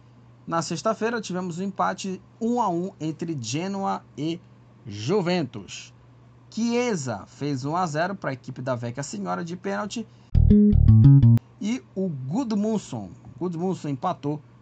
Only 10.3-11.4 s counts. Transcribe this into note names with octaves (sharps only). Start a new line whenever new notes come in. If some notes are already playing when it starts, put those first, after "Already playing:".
D#1
G#3
D1
A2
C#3
A#2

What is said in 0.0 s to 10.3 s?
Na sexta-feira tivemos um empate 1 a 1 entre Genoa e Juventus. Chiesa fez 1 a 0 para a equipe da Vecchia Senhora de pênalti